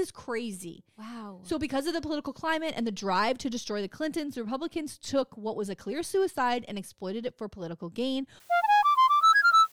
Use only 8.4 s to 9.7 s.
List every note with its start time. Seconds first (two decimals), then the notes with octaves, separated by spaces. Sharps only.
8.50 F5
8.63 A5
8.68 G#5
8.84 D6
8.97 C6
9.09 D6
9.22 E6
9.34 G#6
9.43 F6
9.53 E6